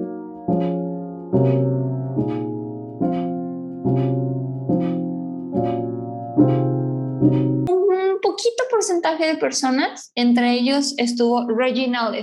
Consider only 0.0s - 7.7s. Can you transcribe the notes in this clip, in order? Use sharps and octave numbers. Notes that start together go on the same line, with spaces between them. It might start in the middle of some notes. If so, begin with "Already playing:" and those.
Already playing: F#3 A#3 D#4
F3 G#3 C#4
C3 F#3 A#3 C#4
A#2 G#3 D#4
F3 C4 F4
C3 F#3 C#4 F4
F3 C4 D#4
A#2 F#3 C#4
C3 D#3 G#3 C4 F4
C3 D#3 F#3 C4 D#4